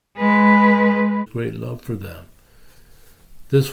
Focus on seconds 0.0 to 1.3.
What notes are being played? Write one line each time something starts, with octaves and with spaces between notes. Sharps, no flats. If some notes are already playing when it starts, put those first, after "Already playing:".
G#3 B4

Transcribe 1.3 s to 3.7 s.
great love for them. This